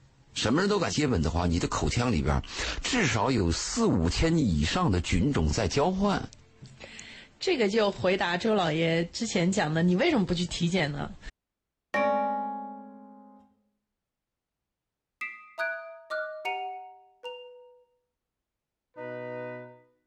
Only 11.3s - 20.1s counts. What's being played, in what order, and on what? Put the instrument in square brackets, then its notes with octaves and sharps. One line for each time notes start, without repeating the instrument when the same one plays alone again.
[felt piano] G#3 A3 C4 [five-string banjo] C#4 [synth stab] D5 [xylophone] A#6 D7
[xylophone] D#6 B6 C7 D7 E7
E5 A#5 D#6 F#6 G#6 D7
D#5 D6 F6 F#6
G4 F#5 A#5 C#7 D#7 F7
B4 A#5 F7
[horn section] B2 D#4 B4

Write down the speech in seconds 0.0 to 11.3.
什么人都敢接吻的话，你的口腔里边至少有四五千以上的菌种在交换。这个就回答周老爷之前讲的，你为什么不去体检呢？